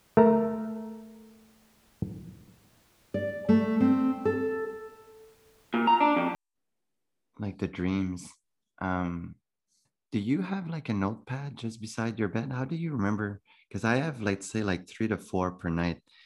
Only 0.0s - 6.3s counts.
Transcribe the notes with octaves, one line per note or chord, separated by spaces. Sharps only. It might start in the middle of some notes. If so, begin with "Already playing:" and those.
A3 A#4 A#5
D5
A3
C4
A4
A#2
A#5
D4
F2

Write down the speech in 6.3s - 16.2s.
like the dreams. Um, do you have like a notepad just beside your bed? How do you remember? Because I have, let's say, like three to four per night,